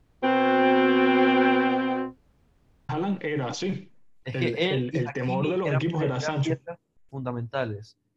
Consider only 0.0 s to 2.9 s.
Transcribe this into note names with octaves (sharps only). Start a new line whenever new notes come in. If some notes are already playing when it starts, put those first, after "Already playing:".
B2 C4